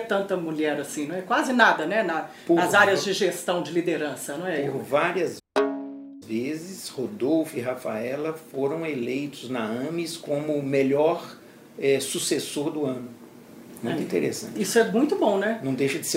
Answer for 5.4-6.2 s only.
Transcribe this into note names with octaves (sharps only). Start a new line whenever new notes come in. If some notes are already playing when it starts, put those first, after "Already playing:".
C#3 G#3 C#4 E5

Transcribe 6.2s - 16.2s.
vezes, Rodolfo e Rafaela foram eleitos na AMES como o melhor eh, sucessor do ano. Muito É. interessante. Isso é muito bom, né? Não deixa de ser